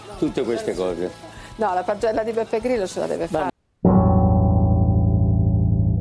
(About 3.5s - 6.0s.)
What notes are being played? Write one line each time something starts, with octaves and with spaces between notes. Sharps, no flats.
A1 E2 G2 F#3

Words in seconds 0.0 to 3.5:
tutte queste cose. No, la pagella di Beppe Grillo ce la deve Ma fare.